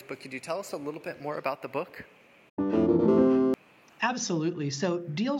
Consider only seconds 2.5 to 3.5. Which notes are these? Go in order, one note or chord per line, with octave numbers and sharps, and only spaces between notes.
G2 D4
F2 A2
A#2 E3
A#2
C3 A3
C4